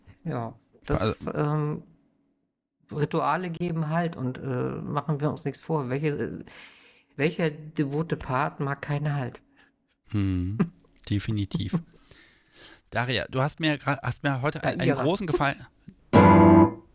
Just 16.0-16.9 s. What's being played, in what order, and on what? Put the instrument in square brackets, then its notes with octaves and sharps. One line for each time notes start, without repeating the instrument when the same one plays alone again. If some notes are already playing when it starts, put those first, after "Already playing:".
[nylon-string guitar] E2 G2 D3 E3 F3